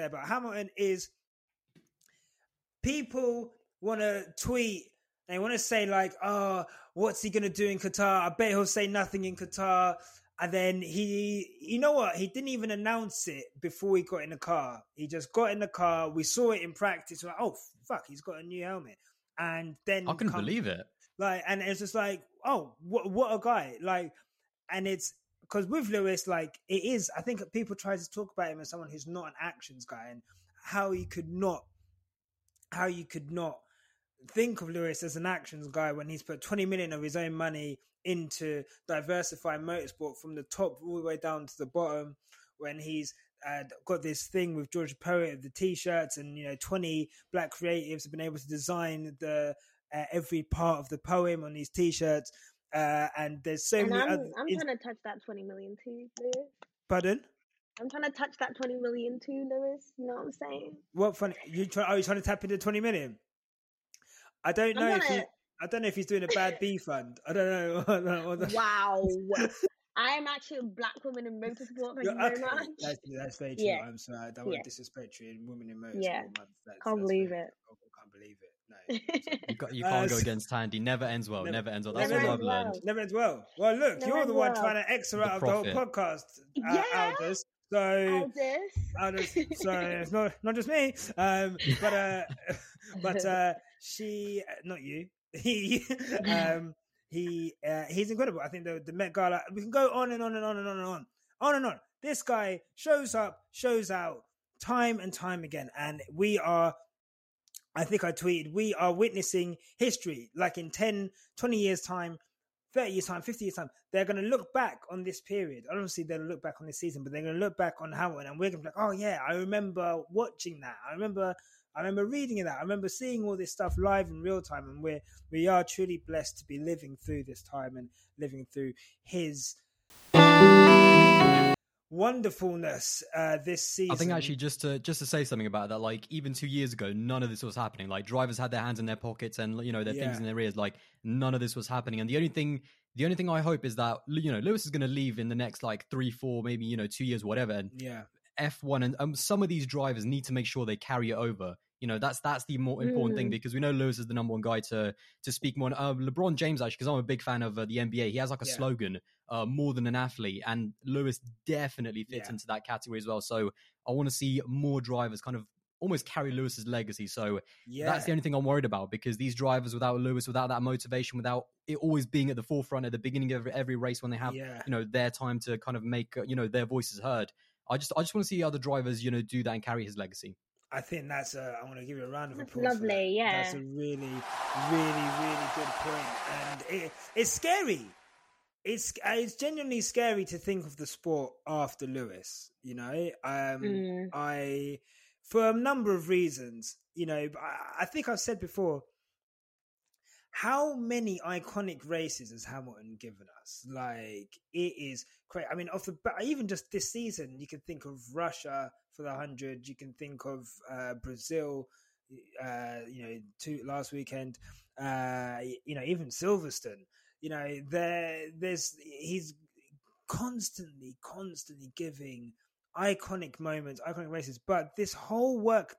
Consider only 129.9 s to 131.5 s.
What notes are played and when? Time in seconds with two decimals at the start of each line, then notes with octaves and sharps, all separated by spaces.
130.14 E3 D4
130.40 G3
130.67 B3 E4
130.94 E3
131.20 C#3 F#4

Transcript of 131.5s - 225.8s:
wonderfulness uh, this season. I think actually just to just to say something about that, like even two years ago, none of this was happening. Like drivers had their hands in their pockets and you know their Yeah. things in their ears. Like none of this was happening. And the only thing, the only thing I hope is that you know Lewis is going to leave in the next like three, four, maybe you know two years, whatever. And yeah, F1 and um, some of these drivers need to make sure they carry it over You know, that's that's the more important thing Mm. because we know Lewis is the number one guy to to speak more. Uh, LeBron James actually, because I'm a big fan of uh, the NBA, he has like a Yeah. slogan, uh, "More than an athlete," and Lewis definitely fits Yeah. into that category as well. So I want to see more drivers kind of almost carry Lewis's legacy. So Yeah, that's the only thing I'm worried about because these drivers without Lewis, without that motivation, without it always being at the forefront at the beginning of every race when they have yeah. you know their time to kind of make uh, you know their voices heard. I just I just want to see other drivers you know do that and carry his legacy. I think that's a. I'm going to give you a round of That's applause. for that. lovely, yeah. that's a really, really, really good point, and it, it's scary. It's it's genuinely scary to think of the sport after Lewis. You know, um, Mm. I for a number of reasons. You know, I, I think I've said before. How many iconic races has Hamilton given us? Like it is crazy. I mean, off the even just this season, you can think of Russia for the hundred. You can think of uh, Brazil. Uh, you know, two last weekend. Uh, you know, even Silverstone. You know, there, there's he's constantly, constantly giving iconic moments, iconic races. But this whole work